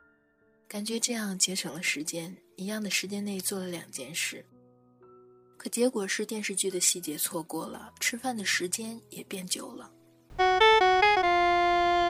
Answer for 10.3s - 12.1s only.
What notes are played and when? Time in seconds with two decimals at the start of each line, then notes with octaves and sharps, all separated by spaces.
10.39 F#4
10.60 A4
10.81 F#4
11.02 G#4
11.16 F#4
11.23 F4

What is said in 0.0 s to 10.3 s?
感觉这样节省了时间，一样的时间内做了两件事。可结果是电视剧的细节错过了，吃饭的时间也变久了。